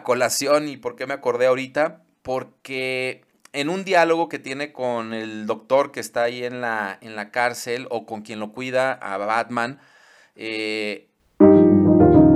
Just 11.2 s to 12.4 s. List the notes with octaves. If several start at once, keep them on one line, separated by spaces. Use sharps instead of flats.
G2 D#4 G4
F3
G2
F3 D#4
D#2 F4
C#3 F3 D#4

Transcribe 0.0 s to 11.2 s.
colación y por qué me acordé ahorita? Porque en un diálogo que tiene con el doctor que está ahí en la, en la cárcel o con quien lo cuida, a Batman, eh,